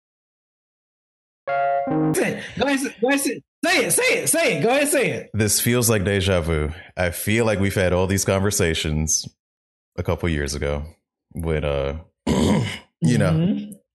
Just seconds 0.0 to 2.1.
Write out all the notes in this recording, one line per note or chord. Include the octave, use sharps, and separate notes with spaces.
C#5 F5
D#3 C4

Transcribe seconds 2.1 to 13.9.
Go ahead, Go ahead, say- go ahead, say- say it. Say it. Say it. Go ahead, say it. This feels like deja vu. I feel like we've had all these conversations a couple years ago when uh you know Mhm.